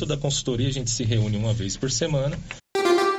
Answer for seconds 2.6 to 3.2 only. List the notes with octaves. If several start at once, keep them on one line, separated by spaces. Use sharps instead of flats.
G4
F4
G4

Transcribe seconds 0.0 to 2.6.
da consultoria a gente se reúne uma vez por semana